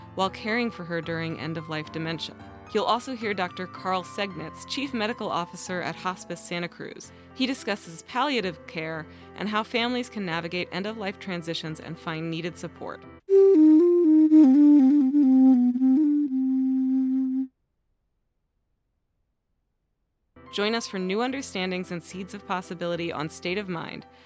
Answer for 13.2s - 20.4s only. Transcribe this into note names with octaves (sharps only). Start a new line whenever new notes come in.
G4
D#4
F4
D#4
D#4
C4
D4
C4
D4
C4
D4
C4
B3
B3
C4
D#4
D4
C4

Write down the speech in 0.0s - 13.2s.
while caring for her during end of life dementia. You'll also hear Dr. Carl Segnitz, Chief Medical Officer at Hospice Santa Cruz. He discusses palliative care and how families can navigate end of life transitions and find needed support.